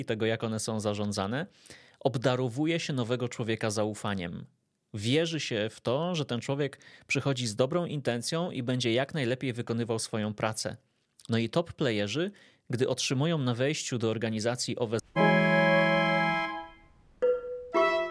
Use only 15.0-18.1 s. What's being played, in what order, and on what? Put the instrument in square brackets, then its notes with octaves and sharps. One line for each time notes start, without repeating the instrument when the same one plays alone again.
[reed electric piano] E3 F#3 G#3 [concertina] E4 G#5 C6 [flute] C#5
[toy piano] B4
[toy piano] F4 G4 C#6 [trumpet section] E5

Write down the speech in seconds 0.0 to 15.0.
tego, jak one są zarządzane, obdarowuje się nowego człowieka zaufaniem. Wierzy się w to, że ten człowiek przychodzi z dobrą intencją i będzie jak najlepiej wykonywał swoją pracę. No i top playerzy, gdy otrzymują na wejściu do organizacji owe